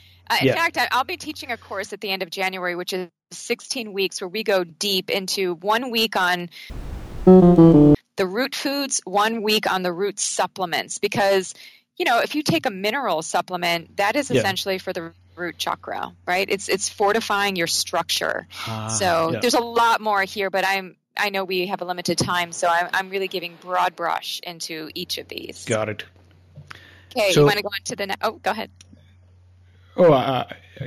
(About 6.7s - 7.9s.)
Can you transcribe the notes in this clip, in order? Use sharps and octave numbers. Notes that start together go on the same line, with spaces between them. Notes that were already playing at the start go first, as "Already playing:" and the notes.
F#3
F3
E3
D3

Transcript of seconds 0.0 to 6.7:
Uh, in Yeah. fact, I, I'll be teaching a course at the end of January, which is 16 weeks, where we go deep into one week on